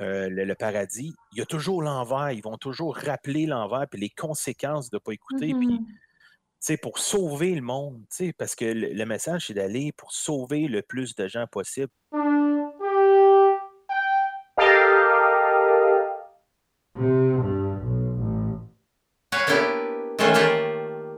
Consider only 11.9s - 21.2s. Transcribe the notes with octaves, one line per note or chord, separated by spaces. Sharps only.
D4
G4
G5
G4 A4 A#4 D#5 F5
C3
G2
B1
A1
F#4 B4 C#5 F5 F#5
A#3 B3 D4 E4 G4 B4
D#3 E3 A3 C#4 F4 F#4
D#3 A3 A#3 F4 G4 D5